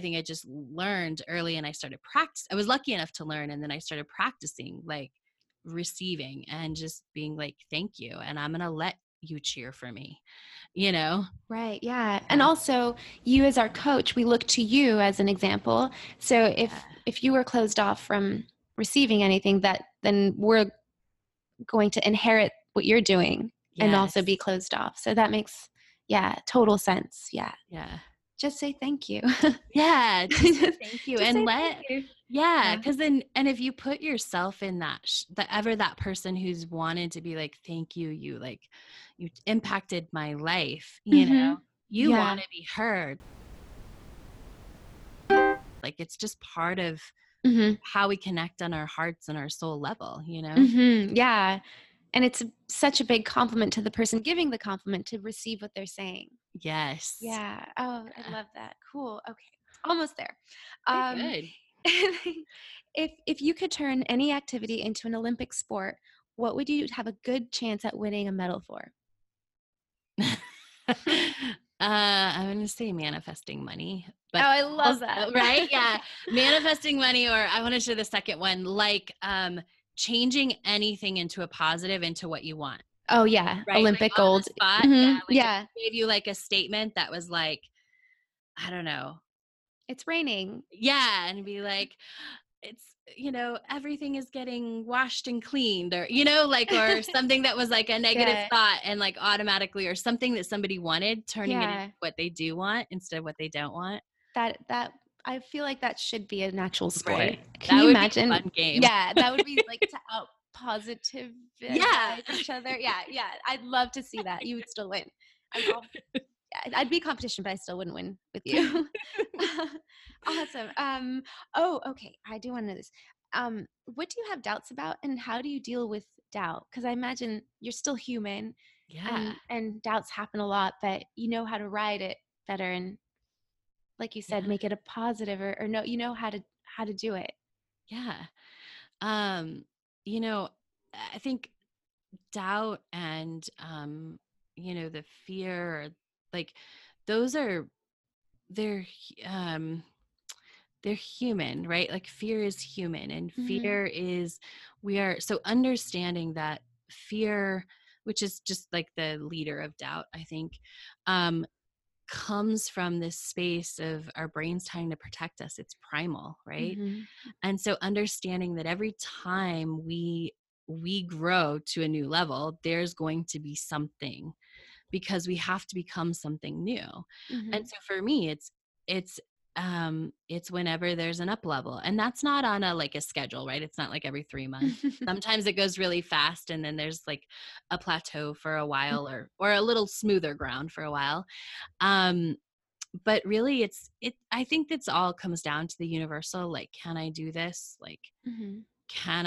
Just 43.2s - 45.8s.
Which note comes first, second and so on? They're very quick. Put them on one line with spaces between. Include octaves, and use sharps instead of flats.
G4 D#4 C5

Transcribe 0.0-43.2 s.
i think i just learned early and i started practice i was lucky enough to learn and then i started practicing like receiving and just being like thank you and i'm gonna let you cheer for me you know Right. Yeah. And also, you as our coach, we look to you as an example. So if Yeah. if you were closed off from receiving anything, that then we're going to inherit what you're doing and also be closed off. So that makes yeah total sense. Yeah. yeah Just say thank you. yeah just thank you and let you. Yeah, Yeah. because then, and if you put yourself in that, sh- that ever that person who's wanted to be like, thank you, you like, you impacted my life, you Mhm. know, you Yeah. want to be heard.